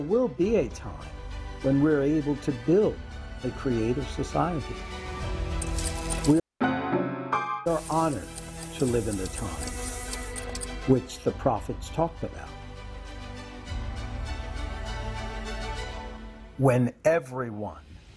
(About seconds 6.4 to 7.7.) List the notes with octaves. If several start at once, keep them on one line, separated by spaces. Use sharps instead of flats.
A1 F2 C#3 C4 F#5 F#6
C3 F3 F#3 C#4 D4
G#5 C6 D6 D#6 G6